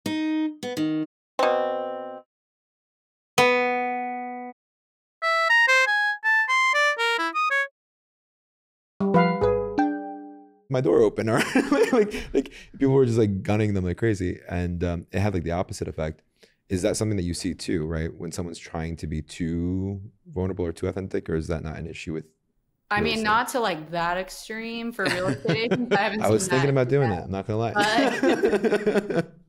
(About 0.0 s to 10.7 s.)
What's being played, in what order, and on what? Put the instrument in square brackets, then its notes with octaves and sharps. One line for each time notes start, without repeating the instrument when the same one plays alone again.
[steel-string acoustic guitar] D#4
B3
D#3
[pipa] B2 C4
[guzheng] B3
[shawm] E5
A#5
C5
G#5
A5
C6
D5
A#4
E4
D#6
C#5
[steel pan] G3
[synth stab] F3 [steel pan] B4 F5
[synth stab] G#1 B4 [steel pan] G#4
[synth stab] D4 G5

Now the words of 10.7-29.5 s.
my door open," or like, like, like people were just like gunning them like crazy, and um, it had like the opposite effect. Is that something that you see too, right? When someone's trying to be too vulnerable or too authentic, or is that not an issue with? i mean not to like that extreme for real estate i haven't I was thinking that about doing yet. it. I'm not gonna lie.